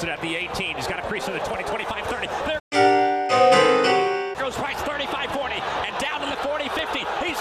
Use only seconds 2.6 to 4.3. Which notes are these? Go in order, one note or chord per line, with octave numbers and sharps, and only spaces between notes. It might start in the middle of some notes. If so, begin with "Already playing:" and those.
D4 G4 A#4 F#5
B3 C4 D#4
D#3 G#3 C4 D#4 A4 B4
F#3 F#4 G4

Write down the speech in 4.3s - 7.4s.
goes Price, 35, 40. And down to the 40, 50. He's